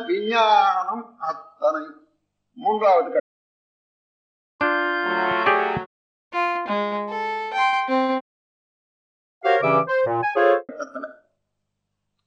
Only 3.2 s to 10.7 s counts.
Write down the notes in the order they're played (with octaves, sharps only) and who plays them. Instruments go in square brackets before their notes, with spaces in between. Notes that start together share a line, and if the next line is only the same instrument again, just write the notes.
[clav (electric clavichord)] D4 [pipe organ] F4 G6
[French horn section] F#3 A3
[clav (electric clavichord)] G4 G#4 D5
[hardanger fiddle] F4
G#3
A4
G5 C6
C4
[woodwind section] F#4 G4 A#4 C5 C#5 F5
G2 C#3 E3 C#4 E5 D6
C5
A#2
G#5
F4 G#4 A4 C5 C#5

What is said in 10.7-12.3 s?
கட்டத்துல.